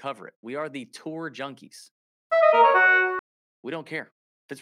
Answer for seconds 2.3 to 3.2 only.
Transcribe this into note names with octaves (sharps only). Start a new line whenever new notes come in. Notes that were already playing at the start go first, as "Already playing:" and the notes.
E5
D#5
A#4
C#5
F#4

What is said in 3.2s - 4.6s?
We don't care. If it's